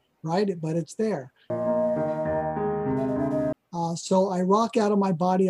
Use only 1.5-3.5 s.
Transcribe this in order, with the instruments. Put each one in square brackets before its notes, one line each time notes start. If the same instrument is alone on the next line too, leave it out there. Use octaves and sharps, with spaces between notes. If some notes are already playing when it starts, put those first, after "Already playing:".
Already playing: [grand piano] A#2 F3 [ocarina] D#5
[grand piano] A#3
D#3
D#2
G#3
C3
[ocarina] E5
D#5
[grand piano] D2 [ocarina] E5
[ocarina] D#5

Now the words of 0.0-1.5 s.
right? But it's there.